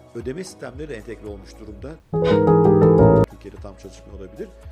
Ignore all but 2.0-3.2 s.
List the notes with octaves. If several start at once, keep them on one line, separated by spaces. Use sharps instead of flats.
E3 G#4
B4
G#2 A#4
E3 G#4
G#2 G4
E3 A4
A1 A#4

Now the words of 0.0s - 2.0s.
Ödeme sistemleri entegre olmuş durumda.